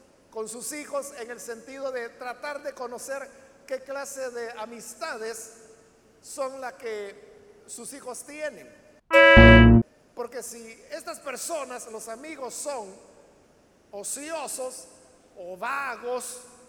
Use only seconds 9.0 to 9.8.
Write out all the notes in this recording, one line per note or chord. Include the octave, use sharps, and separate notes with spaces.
E4 C#5
B1 A#2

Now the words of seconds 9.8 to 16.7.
Porque si estas personas, los amigos, son ociosos o vagos,